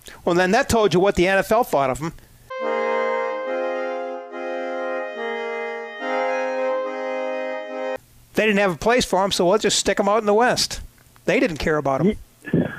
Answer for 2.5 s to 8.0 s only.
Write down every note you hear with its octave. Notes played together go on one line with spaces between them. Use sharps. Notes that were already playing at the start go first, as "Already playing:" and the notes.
Already playing: C5
A#3 D#4 G#4
C4 F4 G#4 D#5
F5
C4 F4 G#4 D#5
A#3 G#4
C4 D#4 G#4 F5
G#5
C5
C4 D#4 G#4 D#5
C4 D#4 G#4